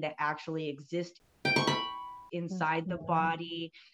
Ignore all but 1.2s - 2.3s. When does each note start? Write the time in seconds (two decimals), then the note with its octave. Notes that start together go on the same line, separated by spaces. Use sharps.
1.45 G5
1.56 C#6
1.67 B5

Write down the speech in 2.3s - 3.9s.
inside mm-hmm. the body